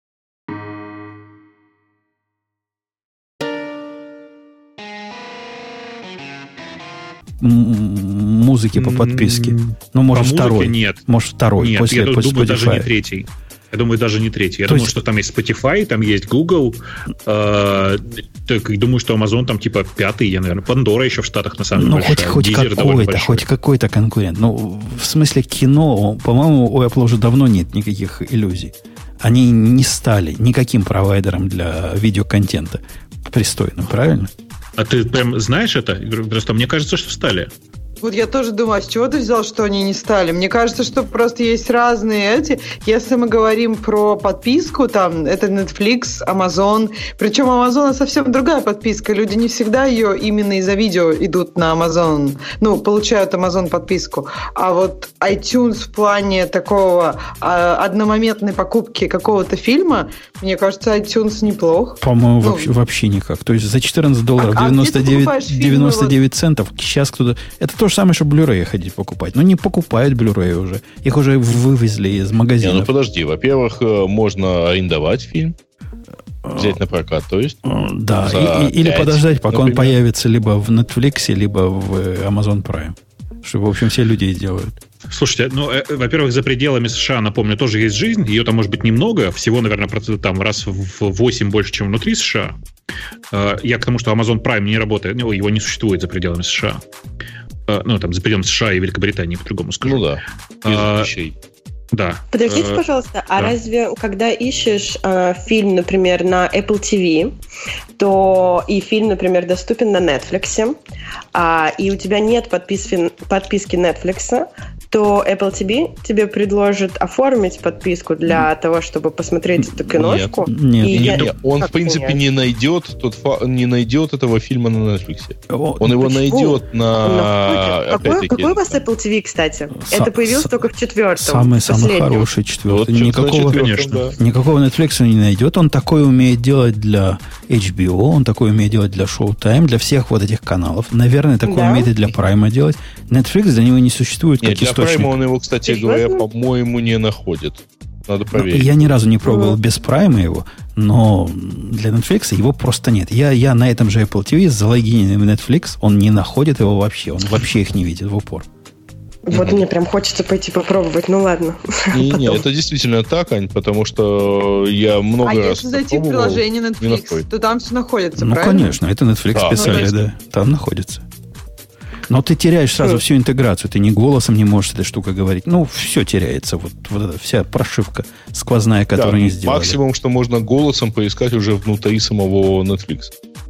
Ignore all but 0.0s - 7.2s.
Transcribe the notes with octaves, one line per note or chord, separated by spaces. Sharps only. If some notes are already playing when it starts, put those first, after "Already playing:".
G#2
D4 A#4
G#3
A#3 B4
F#3
C#3
F2 E4
E3 F4